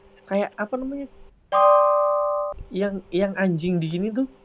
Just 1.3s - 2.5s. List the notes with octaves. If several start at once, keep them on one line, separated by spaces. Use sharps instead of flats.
D5 G5 C6 D6 D#6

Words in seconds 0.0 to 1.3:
kayak apa namanya